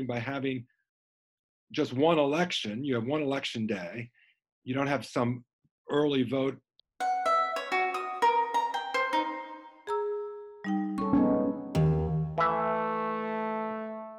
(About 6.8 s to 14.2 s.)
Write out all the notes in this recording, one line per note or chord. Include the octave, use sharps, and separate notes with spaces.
F#5
E5
C#5
F#4
D#6
A#4
A#5
G5
C5
D#4
G#4 A#5 E6
G3 D#4 G5
C#4 A4 C#6
G#3 B3 C#4 D#4
D#2
E3 A3 E5